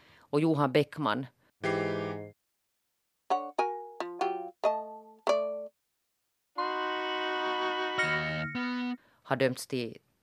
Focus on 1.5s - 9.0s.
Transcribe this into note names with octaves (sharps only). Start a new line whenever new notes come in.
G#2 E3 G4 C7
D3 C#5 F#5
F#4 A#4 G#5
F3
F#3 F4 G4
A3 D#5 A5
A3 D5
D#4 F#4 B5 C6
D#2 D#5 F6 A#6 C#7
B3